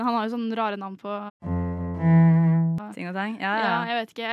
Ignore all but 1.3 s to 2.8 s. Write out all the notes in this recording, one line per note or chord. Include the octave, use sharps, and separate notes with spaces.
F2
E3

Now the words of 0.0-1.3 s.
Han har jo sånne rare navn på